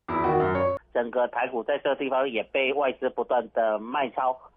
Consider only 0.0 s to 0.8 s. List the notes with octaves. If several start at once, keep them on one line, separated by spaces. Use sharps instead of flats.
E2 E4
D#3 F#4
F#2
C#5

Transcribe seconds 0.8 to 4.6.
整个台股在这个地方也被外资不断的卖超。